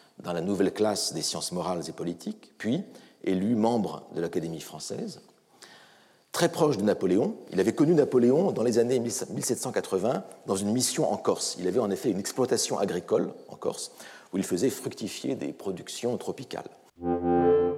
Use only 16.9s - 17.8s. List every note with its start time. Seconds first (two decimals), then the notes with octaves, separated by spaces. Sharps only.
16.98 F2
17.16 F2
17.35 D3
17.53 F2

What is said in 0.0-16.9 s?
dans la nouvelle classe des sciences morales et politiques, puis élu membre de l'Académie française. Très proche de Napoléon, il avait connu Napoléon dans les années 1780 dans une mission en Corse. Il avait en effet une exploitation agricole en Corse où il faisait fructifier des productions tropicales.